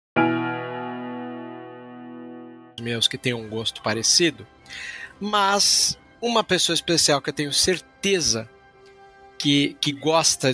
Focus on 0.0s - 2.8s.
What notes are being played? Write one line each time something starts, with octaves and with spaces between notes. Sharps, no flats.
B2 E3 E4 G#5 F6 D7